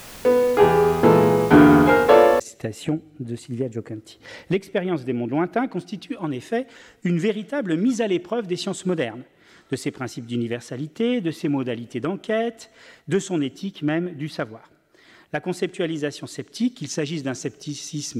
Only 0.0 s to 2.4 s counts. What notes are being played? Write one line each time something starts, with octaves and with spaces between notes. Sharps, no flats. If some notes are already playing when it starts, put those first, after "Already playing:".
B3
E2 G4 G#4
A#2 E3 G#3 A4
E2 G2 D3 A#3 F#4
A#4 C5 G#5
B3 F4 A4 C#5 D5